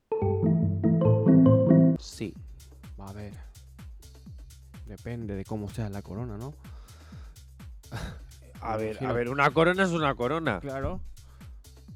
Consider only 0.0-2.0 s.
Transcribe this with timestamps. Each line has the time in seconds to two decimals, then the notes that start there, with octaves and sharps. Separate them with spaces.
0.12 A4
0.22 G2 G4
0.43 E3 A3 E4
0.63 G2
0.84 E3 A3 E4
1.01 C5
1.05 A2 A4
1.26 E3 G3 C4 E4
1.46 A2 C5
1.67 E3 G3 C4 E4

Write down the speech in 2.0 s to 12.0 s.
Sí. A ver. Depende de cómo sea la corona, ¿no? A ver, imagino- a ver, una corona es una corona. Claro.